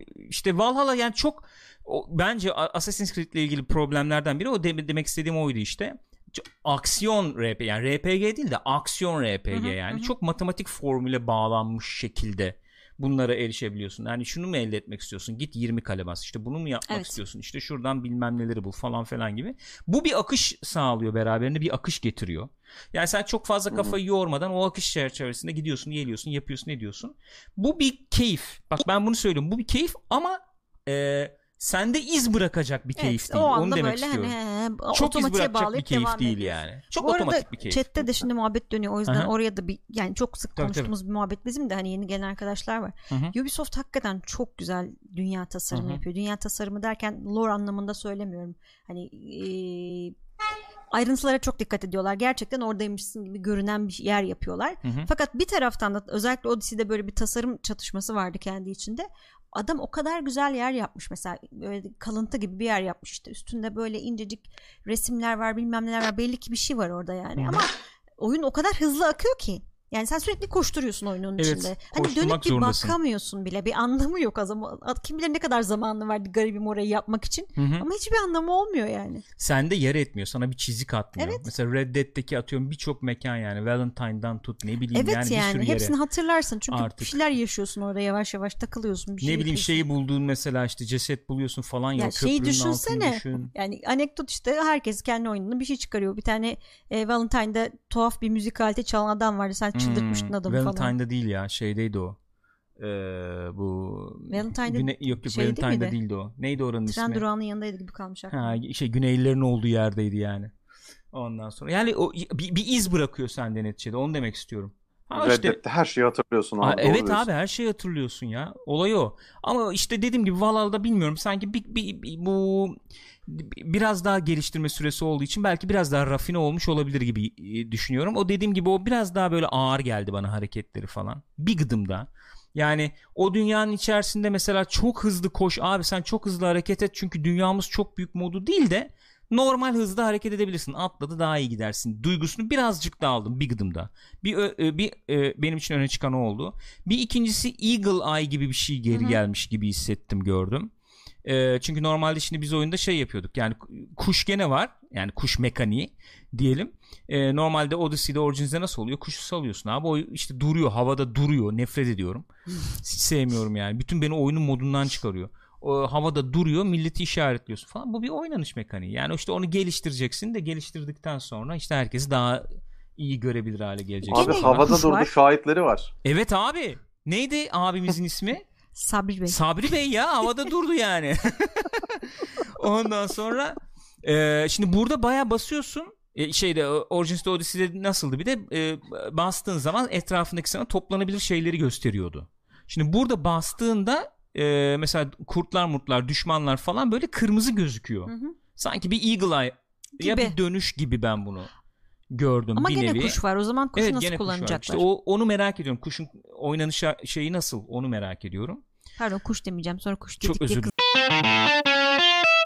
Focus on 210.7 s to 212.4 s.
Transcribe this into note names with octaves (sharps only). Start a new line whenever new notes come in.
B4
C4
D#3
A2
D4
C#4
F4
E5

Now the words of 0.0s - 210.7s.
işte Valhalla yani çok o, bence Assassin's Creed ile ilgili problemlerden biri o de- demek istediğim oydu işte. Aksiyon RPG yani RPG değil de aksiyon RPG Hı hı, yani hı. çok matematik formüle bağlanmış şekilde bunlara erişebiliyorsun. Yani şunu mu elde etmek istiyorsun? Git 20 kale bas. İşte bunu mu yapmak Evet. istiyorsun? İşte şuradan bilmem neleri bul falan falan gibi. Bu bir akış sağlıyor beraberinde bir akış getiriyor. Yani sen çok fazla kafayı yormadan o akış çerçevesinde gidiyorsun, geliyorsun, yapıyorsun, ediyorsun. Bu bir keyif. Bak ben bunu söylüyorum. Bu bir keyif ama e, sende iz bırakacak bir keyif Evet, değil. o Onu anda demek böyle istiyorum. hani, he, çok iz bırakacak bir keyif değil ediyorsun. yani. Çok Bu arada otomatik bir keyif. chatte de şimdi muhabbet dönüyor. O yüzden Aha. oraya da bir yani çok sık Tabii, konuştuğumuz bir muhabbet bizim de hani yeni gelen arkadaşlar var. Hı hı. Ubisoft hakikaten çok güzel dünya tasarımı Hı hı. yapıyor. Dünya tasarımı derken lore anlamında söylemiyorum. Hani eee, ayrıntılara çok dikkat ediyorlar. Gerçekten oradaymışsın gibi görünen bir yer yapıyorlar. Hı hı. Fakat bir taraftan da özellikle Odyssey'de böyle bir tasarım çatışması vardı kendi içinde. Adam o kadar güzel yer yapmış mesela böyle kalıntı gibi bir yer yapmış işte. Üstünde böyle incecik resimler var bilmem neler var. Belli ki bir şey var orada yani. Ama oyun o kadar hızlı akıyor ki yani sen sürekli koşturuyorsun oyunun Evet, içinde. Hani dönüp bir zorundasın. bakamıyorsun bile. Bir anlamı yok o zaman. Kim bilir ne kadar zamanlı var garibim orayı yapmak için. Hı hı. Ama hiçbir anlamı olmuyor yani. Sende yer etmiyor. Sana bir çizik atmıyor. Evet. Mesela Red Dead'deki atıyorum birçok mekan yani Valentine'dan tut ne bileyim Evet yani, yani, bir sürü yere. hepsini hatırlarsın. Çünkü Artık. bir şeyler yaşıyorsun orada yavaş yavaş takılıyorsun. Bir şey ne bileyim yapıyorsun. şeyi bulduğun mesela işte ceset buluyorsun falan ya, Ya o şeyi düşünsene. düşün. Yani anekdot işte herkes kendi oyununda bir şey çıkarıyor. Bir tane e, Valentine'da tuhaf bir müzik aleti çalan adam vardı. Sen çıldırtmıştın Hmm, adamı falan. Valentine'da değil ya şeydeydi o. Ee, bu Valentine'de Güne- yok yok şey değil Valentine'da miydi? değildi o. Neydi oranın Tren ismi? durağının yanındaydı gibi kalmış aklımda. Ha, şey Güneylilerin olduğu yerdeydi yani. Ondan sonra yani o bir, bir iz bırakıyor sende neticede. Onu demek istiyorum. Ha işte- Reddet'te her şeyi hatırlıyorsun abi. Aa, evet diyorsun. abi her şeyi hatırlıyorsun ya. Olay o. Ama işte dediğim gibi Valhalla'da bilmiyorum sanki bir, bir- bir- bu biraz daha geliştirme süresi olduğu için belki biraz daha rafine olmuş olabilir gibi e, düşünüyorum. O dediğim gibi o biraz daha böyle ağır geldi bana hareketleri falan. Bir gıdımda. Yani o dünyanın içerisinde mesela çok hızlı koş abi sen çok hızlı hareket et çünkü dünyamız çok büyük modu değil de normal hızda hareket edebilirsin. Atladı daha iyi gidersin. Duygusunu birazcık daha aldım bir gıdımda. Bir, ö- bir e, benim için öne çıkan o oldu. Bir ikincisi Eagle Eye gibi bir şey geri gelmiş gibi hissettim gördüm. E, çünkü normalde şimdi biz oyunda şey yapıyorduk. Yani kuş gene var. Yani kuş mekaniği diyelim. E, normalde Odyssey'de Origins'de nasıl oluyor? Kuşu salıyorsun abi. O işte duruyor. Havada duruyor. Nefret ediyorum. Hiç sevmiyorum yani. Bütün beni oyunun modundan çıkarıyor. O havada duruyor. Milleti işaretliyorsun falan. Bu bir oynanış mekaniği. Yani işte onu geliştireceksin de geliştirdikten sonra işte herkesi daha iyi görebilir hale geleceksin. Abi havada durdu şahitleri var. Evet abi. Neydi abimizin ismi? Sabri Bey. Sabri Bey ya havada durdu yani. Ondan sonra e, şimdi burada baya basıyorsun. E, şeyde Origins'de Odyssey'de nasıldı bir de e, bastığın zaman etrafındaki sana toplanabilir şeyleri gösteriyordu. Şimdi burada bastığında e, mesela kurtlar murtlar düşmanlar falan böyle kırmızı gözüküyor. Hı hı. Sanki bir Eagle Eye ya Gibi. bir dönüş gibi ben bunu gördüm Ama bir gene nevi. kuş var. O zaman kuşu Evet nasıl gene kuş var. kullanacaklar? İşte o, onu merak ediyorum. Kuşun oynanış şeyi nasıl onu merak ediyorum. Pardon kuş demeyeceğim. Sonra kuş Çok dedik diye özür diliyorum.